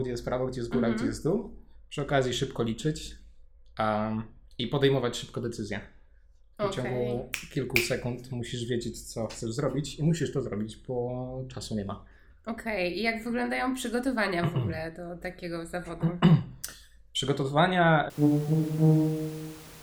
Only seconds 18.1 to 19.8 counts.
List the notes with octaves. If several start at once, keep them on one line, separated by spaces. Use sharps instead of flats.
D3
D#3
D#3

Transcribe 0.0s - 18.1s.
gdzie jest prawo, gdzie jest góra, Mhm. gdzie jest dół, przy okazji szybko liczyć i podejmować szybko decyzje. W ciągu kilku sekund musisz wiedzieć, co chcesz zrobić i musisz to zrobić, bo czasu nie ma. Okej, i jak wyglądają przygotowania w ogóle do takiego zawodu? Przygotowania,